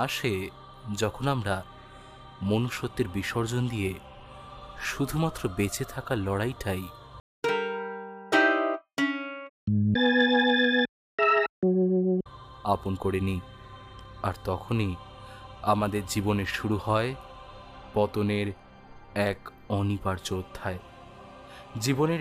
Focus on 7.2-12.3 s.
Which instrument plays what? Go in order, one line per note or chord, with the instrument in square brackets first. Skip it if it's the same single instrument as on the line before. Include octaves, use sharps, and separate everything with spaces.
[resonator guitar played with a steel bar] G3 A#4
D#4 E4 G4 C5 D5 D#5
C#4
[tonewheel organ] G#2
B3 G#5 A6
G#4 E5 A#5 E6
F#3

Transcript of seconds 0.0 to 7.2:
আসে যখন আমরা মনুষ্যত্বের বিসর্জন দিয়ে শুধুমাত্র বেঁচে থাকার লড়াইটাই